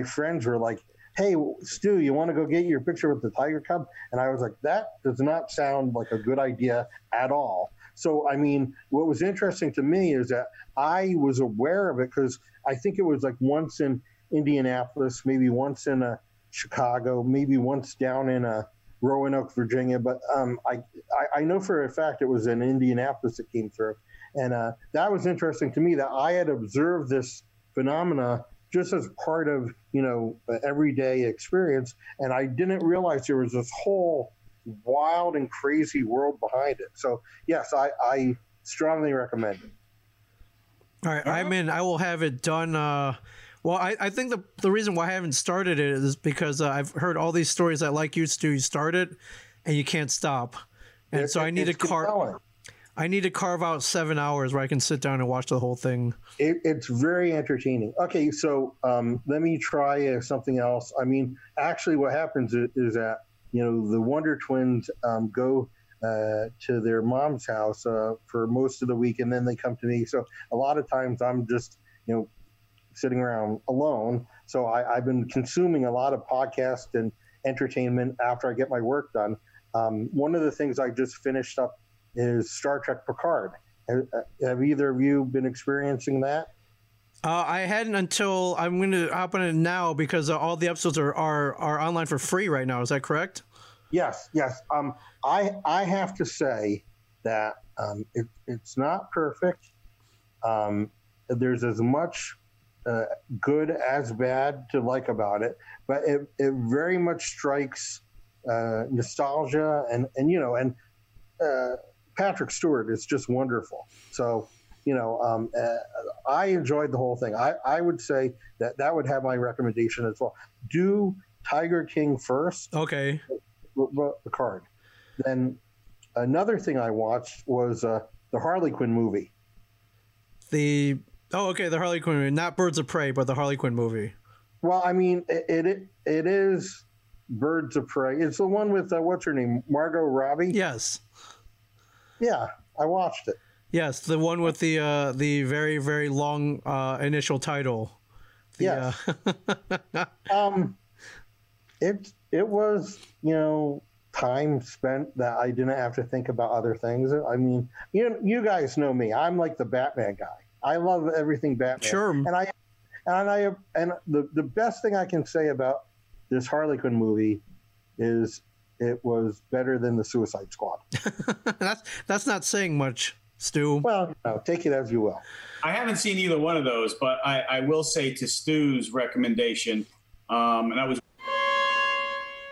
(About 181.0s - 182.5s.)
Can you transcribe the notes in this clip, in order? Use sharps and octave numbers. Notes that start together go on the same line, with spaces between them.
C#5 C6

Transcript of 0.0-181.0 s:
friends were like, "Hey, Stu, you want to go get your picture with the tiger cub?" And I was like, "That does not sound like a good idea at all." So, I mean, what was interesting to me is that I was aware of it because I think it was like once in Indianapolis, maybe once in a uh, Chicago, maybe once down in a uh, Roanoke, Virginia. But um, I, I, I know for a fact it was in Indianapolis that came through, and uh, that was interesting to me that I had observed this phenomena just as part of you know everyday experience, and I didn't realize there was this whole wild and crazy world behind it. So yes, I, I strongly recommend it. All right, I'm in. I will have it done. Uh, well, I, I think the the reason why I haven't started it is because uh, I've heard all these stories that like you to you start it and you can't stop, and so I need to carve. I need to carve out seven hours where I can sit down and watch the whole thing. It, it's very entertaining. Okay, so um, let me try uh, something else. I mean, actually, what happens is, is that you know, the Wonder Twins um, go uh, to their mom's house uh, for most of the week, and then they come to me. So a lot of times I'm just, you know, sitting around alone. So I, have been consuming a lot of podcast and entertainment after I get my work done. Um, one of the things I just finished up is Star Trek Picard. Have, have either of you been experiencing that? Uh, I hadn't until I'm going to hop on it now because uh, all the episodes are, are are online for free right now. Is that correct? Yes, yes. Um, I I have to say that um, it, it's not perfect. Um, there's as much uh, good as bad to like about it, but it, it very much strikes uh, nostalgia and and you know and uh, Patrick Stewart is just wonderful. So you know, um, uh, I enjoyed the whole thing. I, I would say that that would have my recommendation as well. Do Tiger King first. Okay. The card. Then another thing I watched was uh, the Harley Quinn movie. The oh, okay, the Harley Quinn movie, not Birds of Prey, but the Harley Quinn movie. Well, I mean, it it, it is Birds of Prey. It's the one with uh, what's her name, Margot Robbie. Yes. Yeah, I watched it. Yes, the one with the uh, the very very long uh, initial title. The, yes. Uh, um, it it was you know time spent that I didn't have to think about other things. I mean, you you guys know me. I'm like the Batman guy. I love everything Batman. Sure. And I and I and the the best thing I can say about this Harley Quinn movie is it was better than the Suicide Squad. that's that's not saying much. Stu? Well, no, take it as you will. I haven't seen either one of those, but I, I will say to Stu's recommendation, um, and I was